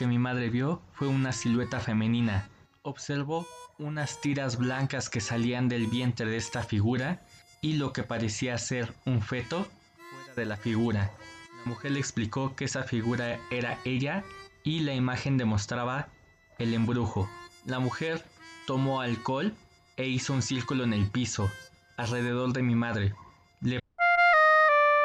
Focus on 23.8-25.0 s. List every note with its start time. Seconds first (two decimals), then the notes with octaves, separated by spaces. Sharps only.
24.00 F5
24.17 F5
24.33 D#5
24.69 D5